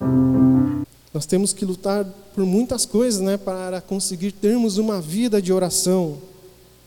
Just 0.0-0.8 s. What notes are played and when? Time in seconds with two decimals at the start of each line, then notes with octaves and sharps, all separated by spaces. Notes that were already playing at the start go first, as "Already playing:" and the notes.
Already playing: F2 C3 G3 C4
0.13 F2
0.34 C3 G3 C4
0.54 G2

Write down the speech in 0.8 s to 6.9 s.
nós temos que lutar por muitas coisas, né, para conseguir termos uma vida de oração